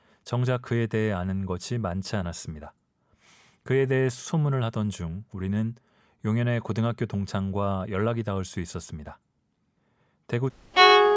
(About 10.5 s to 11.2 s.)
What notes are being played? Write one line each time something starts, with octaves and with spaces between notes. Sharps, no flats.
F#4 G#4